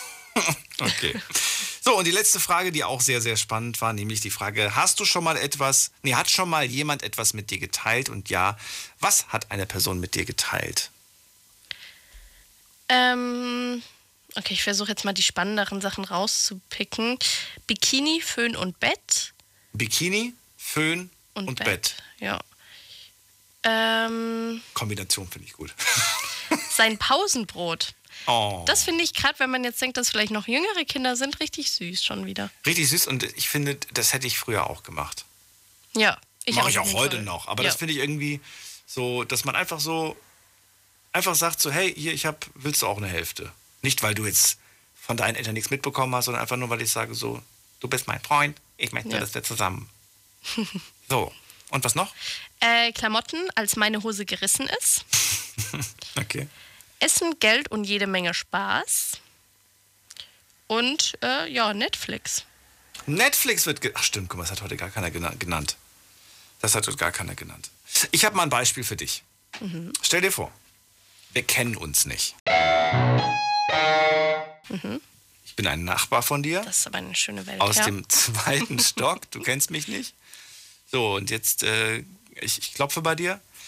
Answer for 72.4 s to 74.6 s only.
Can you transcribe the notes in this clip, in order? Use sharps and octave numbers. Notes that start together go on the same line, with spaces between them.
E5 F#5
B1
G#5
D#5 G5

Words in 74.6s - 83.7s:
Mhm. Ich bin ein Nachbar von dir. Das ist aber eine schöne Welt. aus ja. dem zweiten Stock. Du kennst mich nicht. So, und jetzt, äh, ich, ich klopfe bei dir